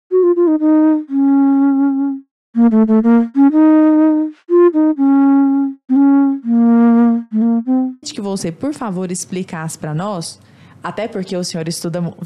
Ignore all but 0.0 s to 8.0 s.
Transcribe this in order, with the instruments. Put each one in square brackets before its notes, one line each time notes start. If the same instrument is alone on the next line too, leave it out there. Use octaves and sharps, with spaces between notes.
[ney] F#4
F4
F4
D#4
D#4
C#4
A#3
A3
A3
A#3
C#4
D#4
F4
D#4
C#4
C4
C#4
A#3
A3
A#3
C4